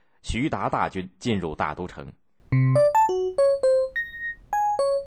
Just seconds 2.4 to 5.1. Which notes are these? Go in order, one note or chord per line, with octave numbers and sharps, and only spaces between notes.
C3
D5
A5
F#4
C#5
C5
A#6
G#5
C#5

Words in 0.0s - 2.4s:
徐达大军进入大都城。